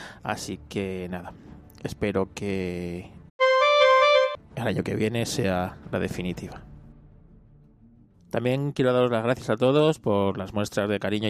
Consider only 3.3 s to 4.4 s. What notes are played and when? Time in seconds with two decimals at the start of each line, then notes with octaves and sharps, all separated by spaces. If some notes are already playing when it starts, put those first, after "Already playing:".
3.40 C5 C6
3.61 D5 D6
3.80 C5 C6
4.01 D5 D6
4.14 C5 C6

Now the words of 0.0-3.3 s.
Así que nada, espero que